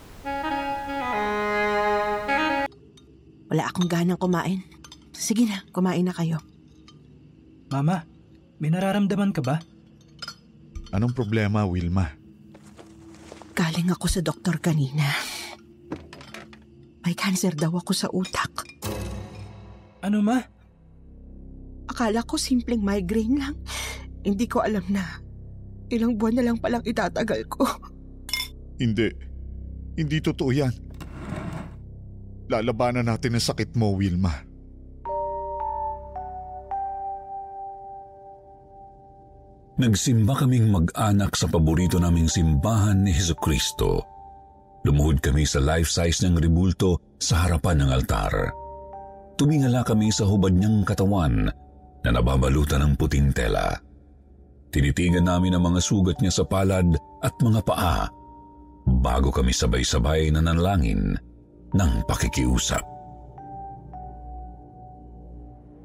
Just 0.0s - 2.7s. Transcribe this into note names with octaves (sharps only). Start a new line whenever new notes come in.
C#4
D#4
C#4
C#4
B3
G#3
C#4
D#4
C#4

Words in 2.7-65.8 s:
Wala akong ganang kumain. Sige na, kumain na kayo. Mama, may nararamdaman ka ba? Anong problema, Wilma? Galing ako sa doktor kanina. May cancer daw ako sa utak. Ano ma? Akala ko simpleng migraine lang. Hindi ko alam na ilang buwan na lang palang itatagal ko. Hindi. Hindi totoo yan. Lalabanan natin ang sakit mo, Wilma. Nagsimba kaming mag-anak sa paborito naming simbahan ni Heso Kristo. Lumuhod kami sa life-size ng ribulto sa harapan ng altar. Tumingala kami sa hubad niyang katawan na nababalutan ng puting tela. Tinitigan namin ang mga sugat niya sa palad at mga paa bago kami sabay-sabay na nanalangin ng pakikiusap.